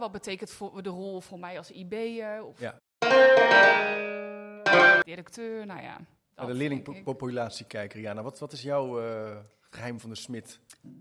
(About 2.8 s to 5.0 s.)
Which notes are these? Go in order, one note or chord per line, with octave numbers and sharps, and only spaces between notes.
A#3
C4
A#3
G3
G#3
G3
F3
G3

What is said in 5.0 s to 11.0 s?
directeur? Nou ja, Naar de leerlingpopulatie kijken, Rihanna. Wat, wat is jouw eh, geheim van de smid?